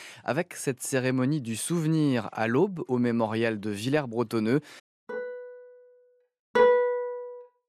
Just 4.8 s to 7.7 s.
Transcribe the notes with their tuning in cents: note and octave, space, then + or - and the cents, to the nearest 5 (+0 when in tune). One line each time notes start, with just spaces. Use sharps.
B4 +0
B4 -15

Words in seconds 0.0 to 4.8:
Avec cette cérémonie du souvenir à l'aube au mémorial de Villers-Bretonneux,